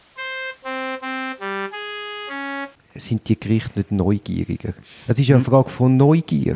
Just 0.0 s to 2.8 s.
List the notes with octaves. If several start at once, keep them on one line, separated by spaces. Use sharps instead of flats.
C5
C4
C4
G3
G#4
C#4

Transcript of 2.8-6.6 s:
sind die Gerichte nicht neugieriger? Es ist ja eine hm? Frage von Neugier.